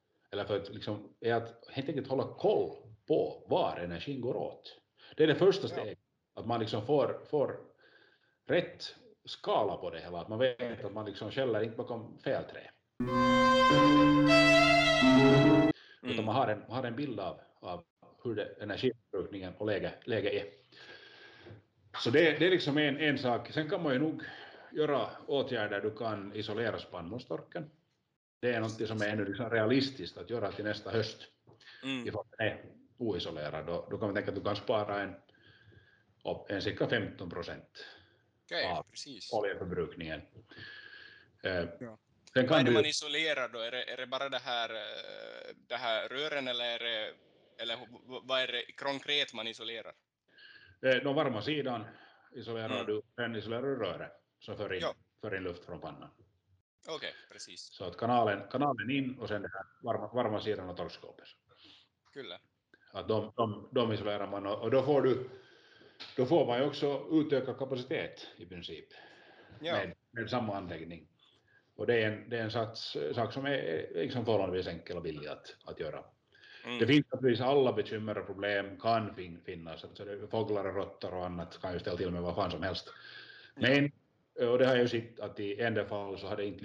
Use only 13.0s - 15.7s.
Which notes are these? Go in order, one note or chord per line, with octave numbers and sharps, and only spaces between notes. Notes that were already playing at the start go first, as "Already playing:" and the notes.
Already playing: B2
C5
D3
E5
F5
E5
C3
C#3
D3
D#3